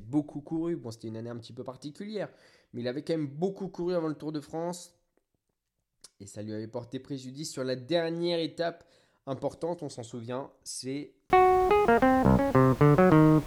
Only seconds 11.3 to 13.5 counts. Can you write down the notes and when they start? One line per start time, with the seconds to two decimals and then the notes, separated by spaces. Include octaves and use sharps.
11.33 F#4
11.71 G#4
11.88 A#3
12.02 C4
12.25 C2
12.39 C#4
12.55 C3
12.81 D3
12.98 F#3
13.12 D#3